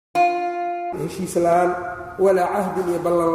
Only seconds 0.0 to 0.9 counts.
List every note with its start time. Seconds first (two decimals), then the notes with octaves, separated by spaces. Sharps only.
0.15 F4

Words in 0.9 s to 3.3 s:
heshiis la'aan walaa cahdin iyo ballan